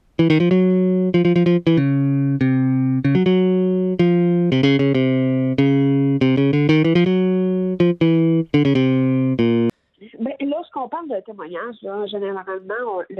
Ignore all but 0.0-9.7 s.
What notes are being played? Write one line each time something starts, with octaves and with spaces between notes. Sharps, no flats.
E3
D#3
F3
F#3
F3
F3
F3
F3
E3
C#3
C3
C#3
F#3
F#3
F3
C3
C#3
C#3
C3
C#3
C3
C#3
D3
D#3
E3
F3
F#3
F3
E3
D3
C#3
C3
A#2